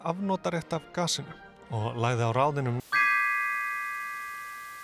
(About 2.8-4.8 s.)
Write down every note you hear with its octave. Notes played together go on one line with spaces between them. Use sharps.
D6 G6 G#6 B6 C7 D#7